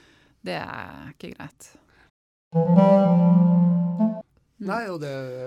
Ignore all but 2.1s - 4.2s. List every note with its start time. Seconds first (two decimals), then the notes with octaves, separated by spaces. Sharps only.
2.55 E3
2.65 F3
2.76 G3
3.06 F3
3.99 A3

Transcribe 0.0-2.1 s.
Det er ikke greit.